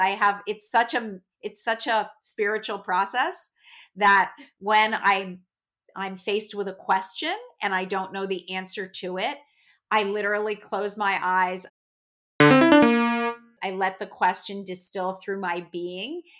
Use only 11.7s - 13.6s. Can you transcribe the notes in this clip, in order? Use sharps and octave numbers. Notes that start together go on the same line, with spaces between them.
D3
C4
E4
D4
A#3